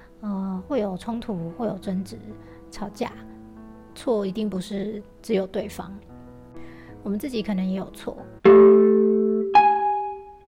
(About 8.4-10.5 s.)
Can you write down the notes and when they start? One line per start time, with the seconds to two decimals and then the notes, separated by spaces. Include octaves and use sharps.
8.45 A3 G4
9.55 G#5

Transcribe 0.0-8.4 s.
呃，会有冲突，会有争执、吵架，错一定不是只有对方，我们自己可能也有错。